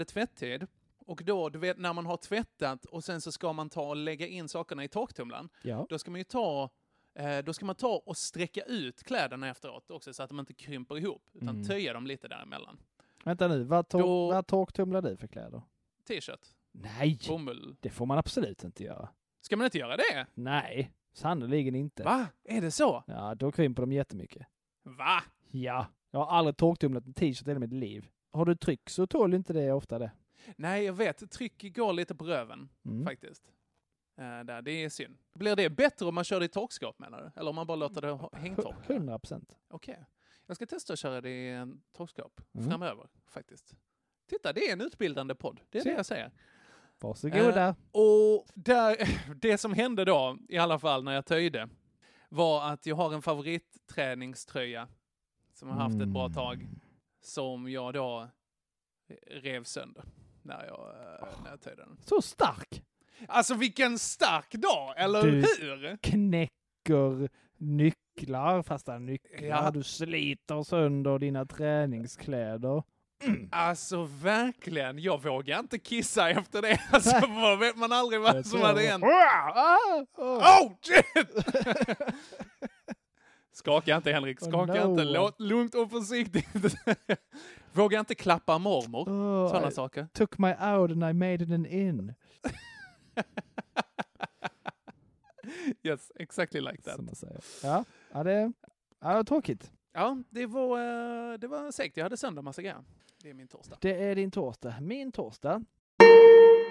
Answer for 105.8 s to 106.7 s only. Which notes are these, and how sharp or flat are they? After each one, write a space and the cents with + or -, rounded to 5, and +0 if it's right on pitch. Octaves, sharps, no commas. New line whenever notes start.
A#4 -30